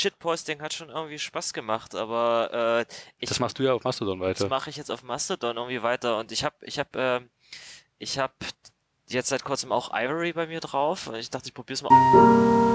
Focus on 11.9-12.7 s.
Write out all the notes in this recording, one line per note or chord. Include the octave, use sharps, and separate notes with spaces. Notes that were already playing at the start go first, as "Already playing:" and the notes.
Already playing: C3 A#5
G3 A#3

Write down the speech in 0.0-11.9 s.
Shitposting hat schon irgendwie Spaß gemacht, aber äh, ich, Das machst du ja auf Mastodon das weiter. mache ich jetzt auf Mastodon irgendwie weiter und ich habe ich habe ähm, ich habe jetzt seit kurzem auch Ivory bei mir drauf und ich dachte, ich probiere es mal